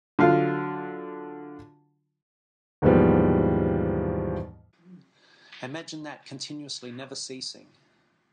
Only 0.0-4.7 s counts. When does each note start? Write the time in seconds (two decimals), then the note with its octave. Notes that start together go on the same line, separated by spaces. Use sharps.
0.19 D3 F#3 F4 F5
2.82 D#2 G#2 B2 E3 F3 G3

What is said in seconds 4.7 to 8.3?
Hmm. Imagine that continuously, never ceasing.